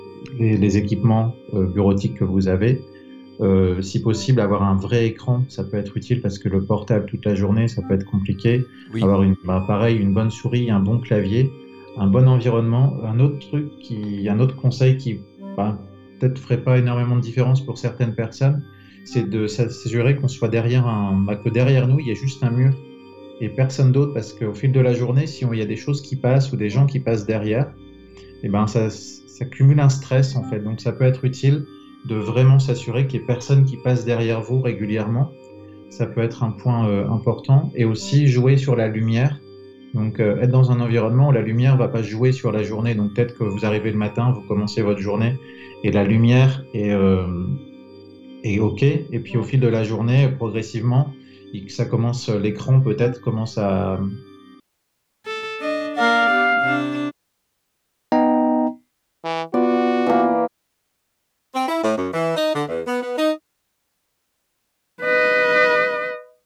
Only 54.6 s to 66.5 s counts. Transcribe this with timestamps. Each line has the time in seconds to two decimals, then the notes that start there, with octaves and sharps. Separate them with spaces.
55.26 A4
55.60 D4 D#5
55.97 A#3 A#4 D5 F5
56.30 B3 G4
56.61 C3 D4
58.12 B3 D#4 D#5 G5 A#5
59.24 E3
59.54 B3 F4 F#4 B4 D5
60.06 E3 A#3
61.55 C4
61.68 E4
61.84 A2
61.97 F#2
62.14 E3
62.36 D#4
62.54 D3
62.68 E2
62.87 B3
63.02 B3
63.17 D#4
65.01 B4 D#5